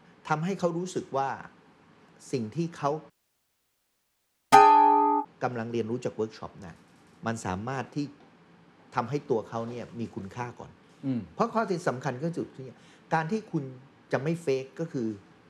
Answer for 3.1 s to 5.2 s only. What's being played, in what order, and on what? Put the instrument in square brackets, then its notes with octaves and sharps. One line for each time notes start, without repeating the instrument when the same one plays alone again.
[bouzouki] D4 G#4 G5 G#5